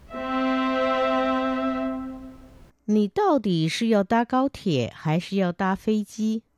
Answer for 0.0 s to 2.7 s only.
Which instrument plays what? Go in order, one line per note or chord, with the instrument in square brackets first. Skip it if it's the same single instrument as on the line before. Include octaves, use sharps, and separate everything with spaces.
[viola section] C4 E5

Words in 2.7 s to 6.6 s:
你到底是要搭高铁还是要搭飞机？